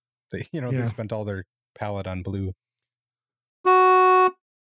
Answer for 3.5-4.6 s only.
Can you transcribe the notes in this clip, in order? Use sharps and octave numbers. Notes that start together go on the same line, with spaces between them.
F#4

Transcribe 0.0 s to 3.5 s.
They, you know, Yeah. they spent all their palette on blue.